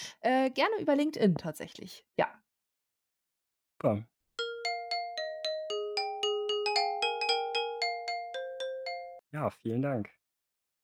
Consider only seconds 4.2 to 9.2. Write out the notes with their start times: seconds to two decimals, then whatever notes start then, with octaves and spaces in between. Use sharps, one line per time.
4.39 A#4 F6
4.65 F5
4.91 F5
5.18 D#5
5.45 D#5
5.70 G#4
5.97 G5
6.23 G#4
6.49 G#4
6.66 G#5
6.76 F5 G5
7.02 A#4 G#5
7.21 G#5
7.29 A#4 G5
7.55 A#4 G#5
7.82 F5
8.08 F5
8.34 C5
8.60 C5
8.86 F5